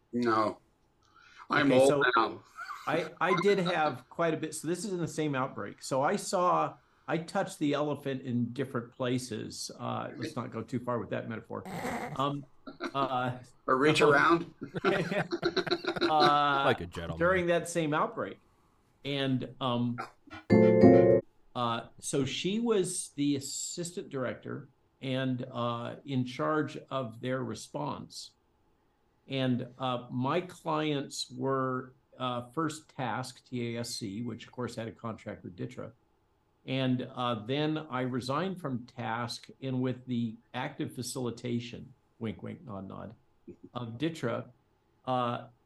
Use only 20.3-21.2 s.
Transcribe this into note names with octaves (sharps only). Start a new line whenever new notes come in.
A#2 F#3 A3 A4 C5
C2 A#2 F#3 C4 F4 A#4 C#5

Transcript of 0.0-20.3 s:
no, I'm Okay, old so- now. I I did have quite a bit. So this is in the same outbreak. So I saw I touched the elephant in different places. Uh, let's not go too far with that metaphor. Um, uh, Or reach around. uh, like a gentleman. during that same outbreak. And um,